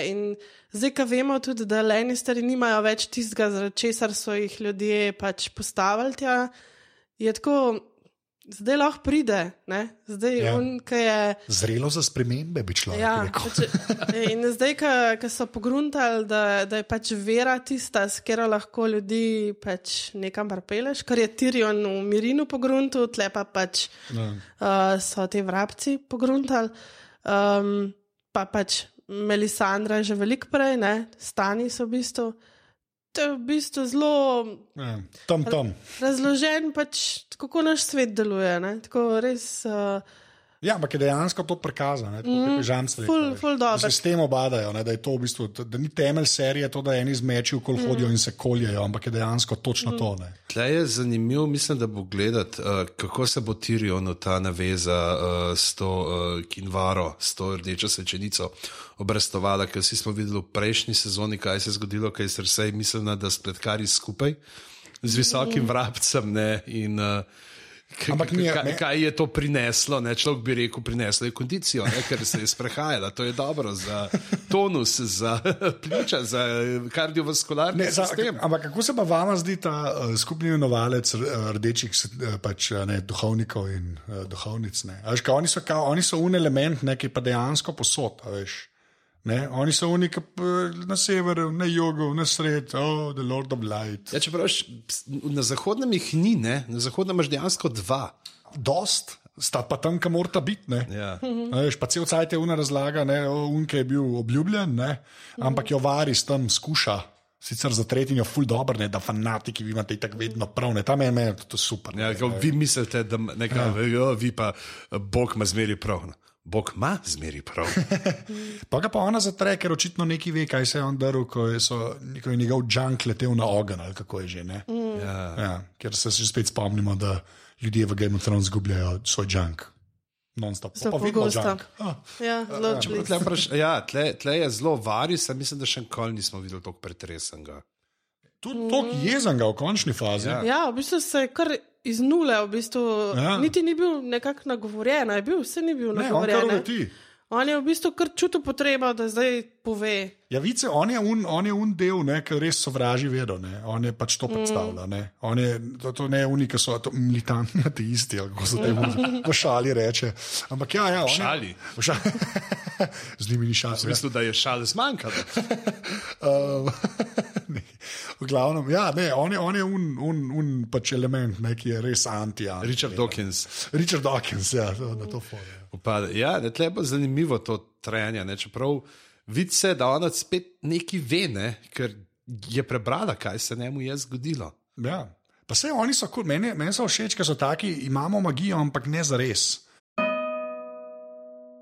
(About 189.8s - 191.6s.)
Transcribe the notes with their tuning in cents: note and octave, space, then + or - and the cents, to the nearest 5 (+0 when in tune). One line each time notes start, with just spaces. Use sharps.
B3 +0 D#5 +5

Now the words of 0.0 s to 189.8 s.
In zdaj, ko vemo tudi, da leni stari nimajo več tistega, zaradi česar so jih ljudje pač postavili tja, je tako. Zdaj lahko pride, ne? zdaj Ja. on, ki je. Zrelo za spremembe, bi človek Ja, pač, in zdaj, ko so pogruntali, da, da je pač vera tista, s katero lahko ljudi pač nekam prepeleš, kar je Tirion v Mirinu pogruntal, tle pa pač Ja. uh, so te vrabci pogruntali. Um, pa pač Melisandra je že veliko prej, ne? stani so v bistvu. To je v bistvu zelo Ja. Tam, tam. razložen, pač, kako naš svet deluje. Ne? Tako res. Uh, Ja, ampak je dejansko to prikazano, je dobro. Da se s tem obadajo, ne, da, je to v bistvu, da, ni temelj serije to, da eni zmečijo, kol Mm. hodijo in se koljejo, ampak je dejansko točno to. Ne. Tle je zanimivo, mislim, da bo gledati, uh, kako se bo Tirion ta naveza uh, s to uh, Kinvaro, s to rdečo svečenico obrestovala, ker vsi smo videli v prejšnji sezoni, kaj se je zgodilo, kaj se vse mislila, da spletkari skupaj z visokim vrabcem. Ne, in, uh, Ampak je- kaj, kaj je to prineslo? Ne? Človek bi rekel, prineslo je kondicijo, ne? ker se je sprehajala. To je dobro za tonus, za pljuča, za kardiovaskularni Ne, za, sistem. ampak kako se pa vama zdi ta uh, skupni imenovalec uh, rdečih uh, pač, ne, duhovnikov in uh, duhovnic? Ne? Veš, ka, oni, so, ka, oni so un element, ne, ki pa dejansko posod. Veš, ne? Oni so unik na severu, na jugu, na sredo, oh, the Lord of Light. Ja, čeprav š- na zahodnem jih ni, ne? na zahodnem imaš dejansko dva. Dost, sta pa tam, kam morata biti. ne. Ja. Veš, pa cel cajt je una razlaga, ne, o, unke je bil obljubljen, ne, ampak jo varis tam skuša. Sicer za tretjino, ful dobro, ne, da fanatiki vi imate tako vedno prav, ne, tam je meni to super. Ja, ne, ko vi mislite, da neka, ja. vi pa Bog ima zmeri prav. Bog ima zmeri prav. Pa ga pa ona zatre, ker očitno neki ve, kaj se je on drl, ko je, so, ko je njegov junk letel na ogen ali kako je že. Ne? Ja. Ja, ker se že spet spomnimo, da ljudje v Game of Thrones izgubljajo svoj junk. Non-stop. Zelo Pa pogosto. junk. Ah. ja, zelo Čeprav blizu. Tle, praš, ja, tle, tle je zelo varis, mislim, da še nikoli nismo videli tako pretresenega. Tudi tako jezen ga v končni fazi. Ja. Ja, v bistvu se je kar iz nule, v bistvu, Ja. niti ni bil nekako nagovorjen, je bil, vse ni bil Ne, on nagovorjen. uleti. On je v bistvu kar čutil potrebo, da zdaj pove. Ja, vice, on je un, on je un del, ne, ki res sovraži vedo. Ne. On je pač to predstavlja. Ne. On je, to, to ne je unika, so to militantni ateisti, ali kako se temu v šali reče. Ampak ja, ja on je- Šali? V šali. Z njimi ni šali. V bistvu, da je šale zmanjkalo. Um, v glavnem, ja, ne, on je, on je un, un, un pač element, ne, ki je res anti. anti Richard Dawkins. Richard Dawkins, ja, to, na to fore. Upade. Ja, ne, tle je zanimivo to trajanje. Ne, čeprav vidi se, da ona spet nekaj ve, ne, ker je prebrala, kaj se njemu je zgodilo. Ja. Pa vse oni so, kul, meni, meni so všeč, ker so taki, imamo magijo, ampak ne za res.